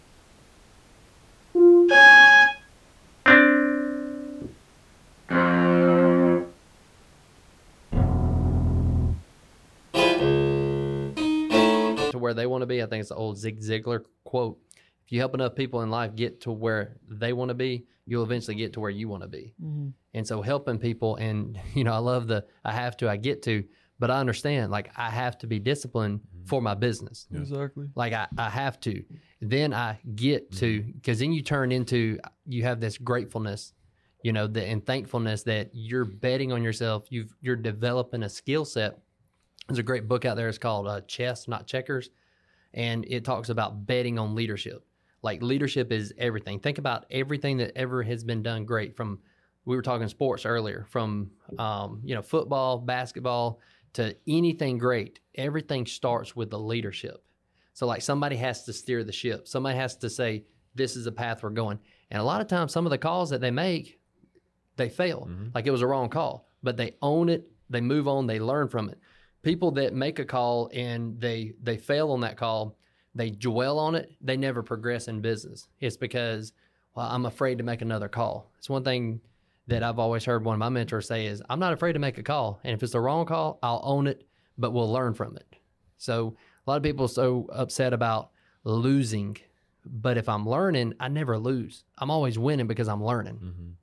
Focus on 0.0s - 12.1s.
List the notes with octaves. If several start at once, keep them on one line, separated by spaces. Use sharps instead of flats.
F4
C#5 G#5
C4 D4
F2
E1 F#2
E3 F3 G3 G#4 B4
C#2
D#4
D#3 A3 C#4 D#4 E4
D3 D4